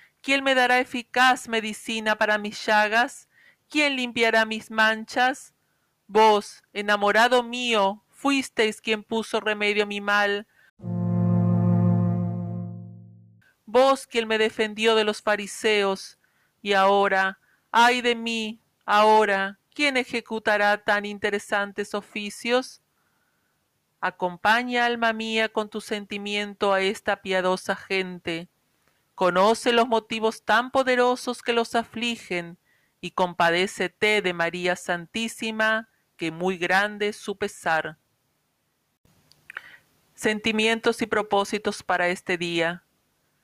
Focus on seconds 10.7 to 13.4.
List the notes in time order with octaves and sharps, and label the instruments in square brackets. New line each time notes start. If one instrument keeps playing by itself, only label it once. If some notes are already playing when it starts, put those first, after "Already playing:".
[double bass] A2 F3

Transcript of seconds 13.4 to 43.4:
vos quien me defendió de los fariseos, y ahora, ay de mí, ahora, ¿quién ejecutará tan interesantes oficios? Acompaña, alma mía, con tu sentimiento a esta piadosa gente, conoce los motivos tan poderosos que los afligen, y compadécete de María Santísima, que muy grande es su pesar. Sentimientos y propósitos para este día.